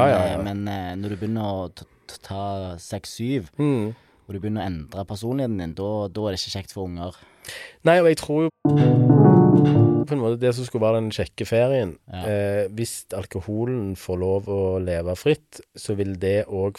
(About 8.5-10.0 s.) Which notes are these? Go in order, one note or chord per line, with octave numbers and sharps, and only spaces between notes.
D3
B2
B2
D3
G#3
F#3
F3
D3
A#2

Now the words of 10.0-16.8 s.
på en måte det som skulle være den kjekke ferien Ja. eh, Hvis alkoholen får lov å leve fritt, så vil det òg